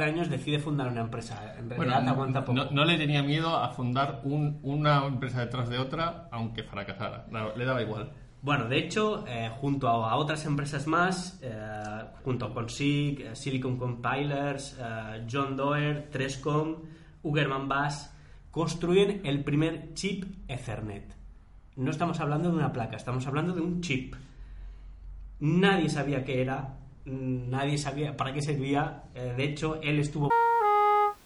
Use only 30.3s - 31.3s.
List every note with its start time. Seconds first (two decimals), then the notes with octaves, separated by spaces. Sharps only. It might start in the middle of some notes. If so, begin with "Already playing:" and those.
Already playing: A#4
30.61 G#4